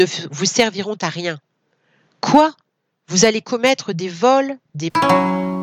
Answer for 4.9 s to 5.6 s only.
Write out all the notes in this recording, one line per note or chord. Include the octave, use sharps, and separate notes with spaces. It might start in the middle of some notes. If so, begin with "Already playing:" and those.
E4
C#4
F#3